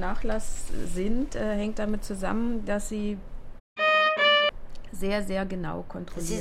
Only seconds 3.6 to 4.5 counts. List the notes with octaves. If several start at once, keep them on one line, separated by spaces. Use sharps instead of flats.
D#5
D5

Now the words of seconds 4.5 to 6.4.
sehr, sehr genau kontrolliert